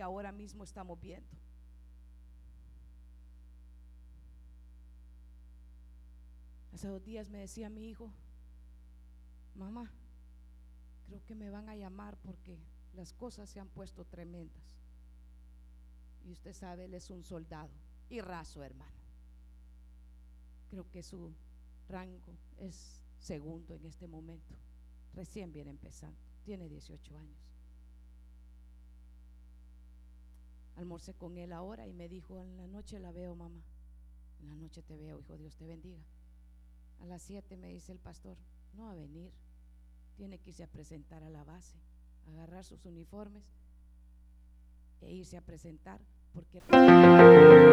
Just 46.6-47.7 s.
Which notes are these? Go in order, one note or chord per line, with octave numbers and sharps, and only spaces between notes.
C4 F4
F3
F3
F3 A#4
D3
C4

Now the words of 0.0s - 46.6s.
ahora mismo estamos viendo. Hace dos días me decía mi hijo, mamá, creo que me van a llamar porque las cosas se han puesto tremendas. Y usted sabe, él es un soldado y raso, hermano. Creo que su rango es segundo en este momento. Recién viene empezando. Tiene 18 años. Almorcé con él ahora y me dijo, en la noche la veo, mamá. En la noche te veo, hijo, Dios te bendiga. A las 7 me dice el pastor, no va a venir. Tiene que irse a presentar a la base, agarrar sus uniformes e irse a presentar porque